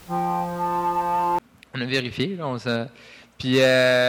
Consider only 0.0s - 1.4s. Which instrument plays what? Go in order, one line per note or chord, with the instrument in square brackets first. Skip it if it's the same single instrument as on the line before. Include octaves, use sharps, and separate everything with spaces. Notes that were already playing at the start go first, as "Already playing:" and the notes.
[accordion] F3 [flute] G5
[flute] A5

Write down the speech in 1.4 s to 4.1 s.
On a vérifié. Là, on puis,